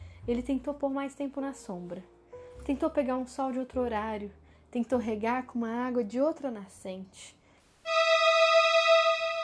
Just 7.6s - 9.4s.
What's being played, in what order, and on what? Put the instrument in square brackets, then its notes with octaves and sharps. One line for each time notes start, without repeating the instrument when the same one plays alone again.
[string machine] E5 D#6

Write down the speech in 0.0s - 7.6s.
ele tentou pôr mais tempo na sombra. Tentou pegar um sol de outro horário, tentou regar com uma água de outra nascente.